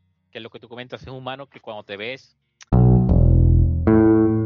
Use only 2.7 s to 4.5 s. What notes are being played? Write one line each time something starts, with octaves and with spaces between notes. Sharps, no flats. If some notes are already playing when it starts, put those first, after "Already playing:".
B1
E1
A2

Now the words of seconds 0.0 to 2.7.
que lo que tú comentas, es humano que cuando te ves